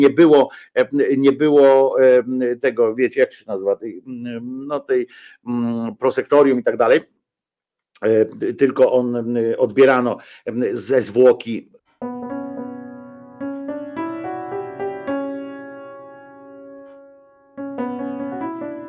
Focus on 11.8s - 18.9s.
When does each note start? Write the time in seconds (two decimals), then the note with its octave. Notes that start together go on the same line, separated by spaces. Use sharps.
12.02 B3
12.22 B3
12.30 C#4
12.57 B3
13.40 C#4
13.68 D4
13.97 E4
14.24 F#4
14.52 G4
14.80 G4
15.07 C#4
17.57 C#4
17.78 B3
17.99 C#4
18.19 C#4
18.32 F#4
18.41 E4
18.61 D4